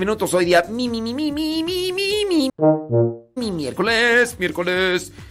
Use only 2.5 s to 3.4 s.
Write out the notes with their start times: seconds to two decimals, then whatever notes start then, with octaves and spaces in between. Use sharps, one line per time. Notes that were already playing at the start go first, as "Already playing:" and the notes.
2.60 D#3
2.91 A#2